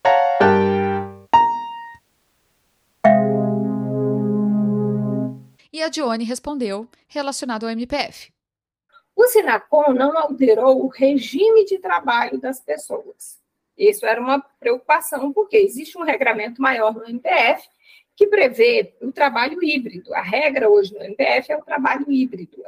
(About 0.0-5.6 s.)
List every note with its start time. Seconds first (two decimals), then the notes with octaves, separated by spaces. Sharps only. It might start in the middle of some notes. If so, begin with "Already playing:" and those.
0.05 C#5 F5 F#5 A5 A#5
0.40 G2 G4 A#4 G5 A5 F#6
1.34 A#5
3.04 C3 G#3 E5 F5 G5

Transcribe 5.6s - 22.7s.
E a Dione respondeu relacionado ao MPF. O Sinacom não alterou o regime de trabalho das pessoas. Isso era uma preocupação, porque existe um regramento maior no MPF que prevê o trabalho híbrido. A regra hoje no MPF é o trabalho híbrido.